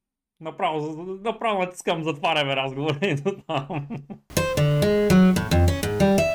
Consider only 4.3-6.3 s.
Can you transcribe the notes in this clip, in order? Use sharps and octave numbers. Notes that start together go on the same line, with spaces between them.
C5
D3
G#3
F#3
A2
F2
C#4
G#2
G3
E5